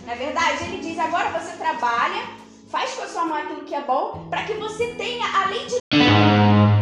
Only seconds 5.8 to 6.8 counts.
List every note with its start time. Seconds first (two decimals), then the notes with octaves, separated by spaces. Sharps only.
5.93 D3
6.00 B3
6.07 G#2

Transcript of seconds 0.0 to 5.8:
Não é verdade? Ele diz, agora você trabalha, faz com a sua mão aquilo que é bom, para que você tenha, além de